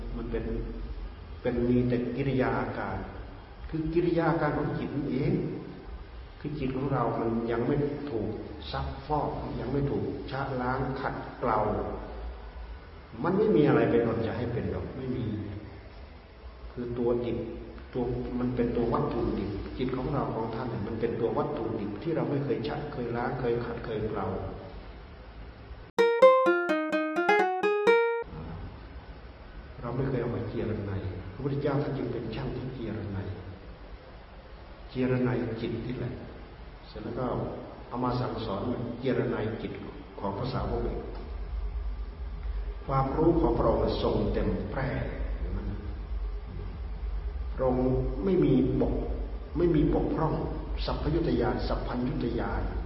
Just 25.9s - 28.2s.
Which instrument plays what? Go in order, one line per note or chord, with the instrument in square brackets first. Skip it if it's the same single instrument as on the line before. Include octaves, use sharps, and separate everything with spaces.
[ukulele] A#4
C5
F4
D#4
D#4
F4
G#4
F#4
G#4
A#4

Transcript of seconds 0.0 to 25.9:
มันเป็นเป็นมีแต่กิริยาอาการคือกิริยาการของจิตเองคือจิตของเรา มันยังไม่ถูกซักฟอกยังไม่ถูกชะล้างขัดเกลามันไม่มีอะไรเป็นหนจะให้เป็นหรอกไม่มีคือตัวจิตตัวมันเป็นตัววัตถุดิบจิตของเราของท่านมันเป็นตัววัตถุดิบที่เราไม่เคยชัดเคยล้างเคยขัดเคยเกลา